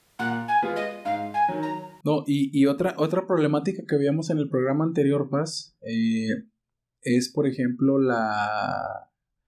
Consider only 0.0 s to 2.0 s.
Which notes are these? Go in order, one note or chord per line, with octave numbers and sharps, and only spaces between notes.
A#2 F#5
G#5
G#3 B3 F4
D#5
G#2 F5
G#5
D#3 F#3
A#5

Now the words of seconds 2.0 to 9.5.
No, y, y otra, otra problemática que veíamos en el programa anterior, Paz, eh, es, por ejemplo, la,